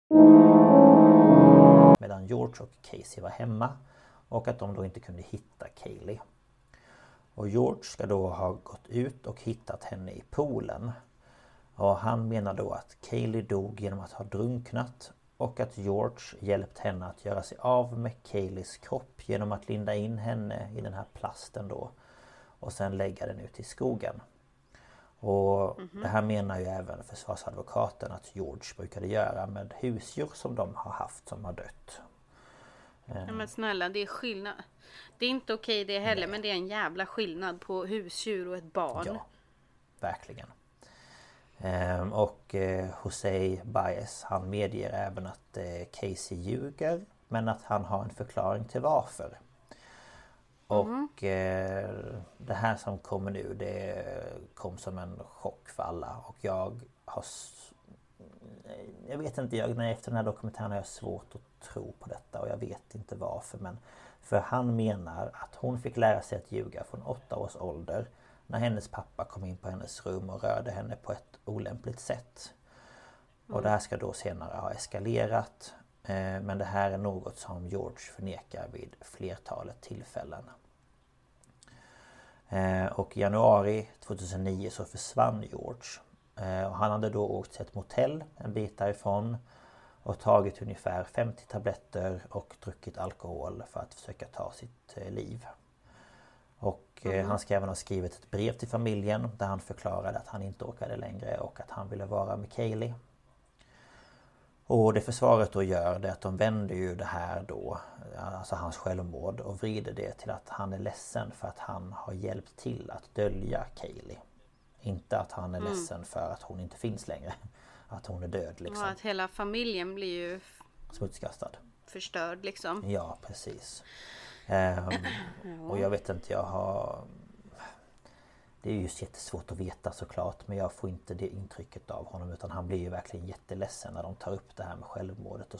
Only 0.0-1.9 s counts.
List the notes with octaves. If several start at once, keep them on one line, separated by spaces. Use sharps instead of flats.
G#2 E3 A3 D#4
C#4
D#4
F#2 C#3 E3 G#3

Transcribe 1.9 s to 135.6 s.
medan George och Casey var hemma och att de då inte kunde hitta Kaylee. Och George ska då ha gått ut och hittat henne i poolen. Och han menar då att Kaylee dog genom att ha drunknat och att George hjälpt henne att göra sig av med Kayleys kropp genom att linda in henne i den här plasten då och sen lägga den ut i skogen. Och det här menar ju även försvarsadvokaten att George brukade göra med husdjur som de har haft som har dött. Ja, men snälla, det är skillnad. Det är inte okej det heller, men det är en jävla skillnad på husdjur och ett barn. Ja, verkligen. Ehm, och eh, Jose Baez han medger även att eh, Casey ljuger men att han har en förklaring till varför. Och eh, det här som kommer nu det kom som en chock för alla och jag har... Jag vet inte, jag, när efter den här dokumentären har jag svårt att tro på detta och jag vet inte varför men... För han menar att hon fick lära sig att ljuga från åtta års ålder när hennes pappa kom in på hennes rum och rörde henne på ett olämpligt sätt. Och det här ska då senare ha eskalerat. eh, Men det här är något som George förnekar vid flertalet tillfällen. Eh, Och i januari 2009 så försvann George. Eh, Och han hade då åkt till ett motell en bit därifrån och tagit ungefär 50 tabletter och druckit alkohol för att försöka ta sitt eh, liv. Och eh, han ska även ha skrivit ett brev till familjen där han förklarade att han inte orkade längre och att han ville vara med Kaylee. Och det försvaret då gör det att de vänder ju det här då, alltså hans självmord och vrider det till att han är ledsen för att han har hjälpt till att dölja Kaylee. Inte att han är ledsen för att hon inte finns längre. Att hon är död liksom. Och att hela familjen blir ju Smutskastad. förstörd liksom. Ja, precis. Ehm, och jag vet inte, jag har... Det är ju jättesvårt att veta såklart men jag får inte det intrycket av honom utan han blir ju verkligen jätteledsen när de tar upp det här med självmordet och